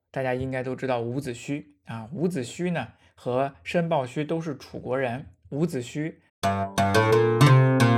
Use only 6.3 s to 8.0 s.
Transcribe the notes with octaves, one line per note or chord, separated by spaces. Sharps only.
G2
G2
A2
A#2
D3
C3
A#2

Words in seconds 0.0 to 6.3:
大家应该都知道伍子胥啊。伍子胥呢和申鲍虚都是楚国人。伍子胥。